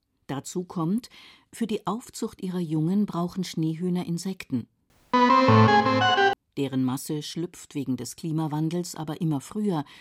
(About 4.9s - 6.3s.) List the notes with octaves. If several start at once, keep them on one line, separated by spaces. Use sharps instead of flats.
B3
C4
A2
G#4
C4
F#5
G4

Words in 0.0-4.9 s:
Dazu kommt, für die Aufzucht ihrer Jungen brauchen Schneehühner Insekten.